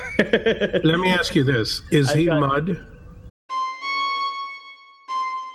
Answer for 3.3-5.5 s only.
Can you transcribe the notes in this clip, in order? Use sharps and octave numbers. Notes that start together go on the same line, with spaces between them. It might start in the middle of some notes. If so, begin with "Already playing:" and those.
C6
C#6
C6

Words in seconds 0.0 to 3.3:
Let me ask you this: Is he got- Mudd?